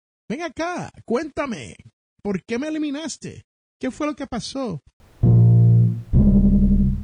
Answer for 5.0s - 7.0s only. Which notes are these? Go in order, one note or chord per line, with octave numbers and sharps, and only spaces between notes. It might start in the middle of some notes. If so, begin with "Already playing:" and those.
A#2 F3
D1 C3 G3 G#3